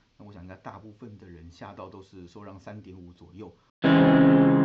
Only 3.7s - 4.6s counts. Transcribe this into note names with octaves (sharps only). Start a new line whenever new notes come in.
C#3 E3 G#3 C4